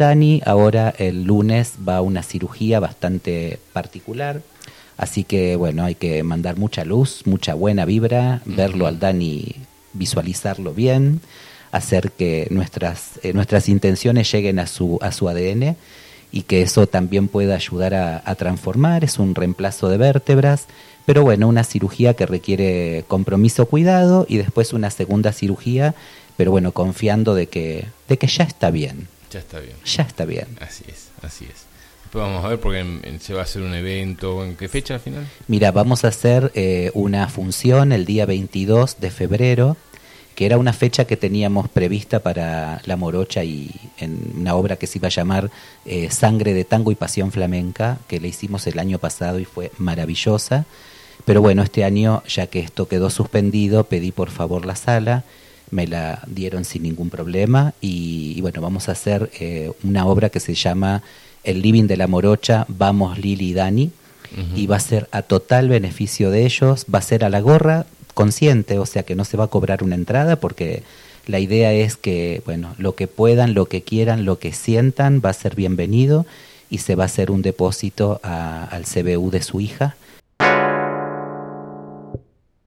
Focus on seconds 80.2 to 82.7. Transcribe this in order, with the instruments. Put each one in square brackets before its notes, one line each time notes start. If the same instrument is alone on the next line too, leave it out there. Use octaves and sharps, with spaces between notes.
[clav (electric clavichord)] D3 G#3 F4 F#4 B4 C#5